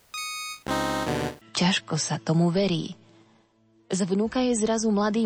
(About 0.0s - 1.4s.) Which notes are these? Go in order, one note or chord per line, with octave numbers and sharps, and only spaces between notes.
D#6 C#7
C#2 C4 D#4
D#2 B2 D3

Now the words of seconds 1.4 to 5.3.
ťažko sa tomu verí. Z vnúka je zrazu mladý